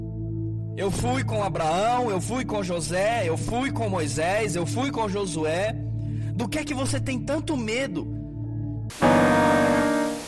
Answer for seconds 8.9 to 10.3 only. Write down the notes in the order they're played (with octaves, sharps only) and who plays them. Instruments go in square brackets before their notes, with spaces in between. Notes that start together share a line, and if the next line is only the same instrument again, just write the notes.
[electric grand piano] G1 B3 [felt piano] E3 C#5 G#5 [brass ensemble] A#3 D4 [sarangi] D#4